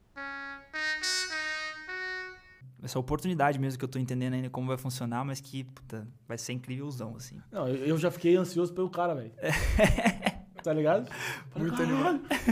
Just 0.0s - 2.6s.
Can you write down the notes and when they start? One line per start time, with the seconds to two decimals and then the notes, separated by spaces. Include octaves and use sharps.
0.17 C#4
0.74 D#4
1.03 F#4
1.31 D#4
1.89 F#4